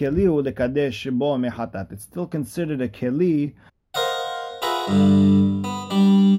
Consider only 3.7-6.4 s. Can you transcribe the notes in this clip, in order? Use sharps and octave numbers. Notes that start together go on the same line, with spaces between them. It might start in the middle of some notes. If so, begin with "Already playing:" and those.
A#4 C5 D#5 F5 F#5
F4 G#4 B4 E5 F#5 A#5
G2 D3
B3
G3 D4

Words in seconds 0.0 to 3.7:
It's still considered a keli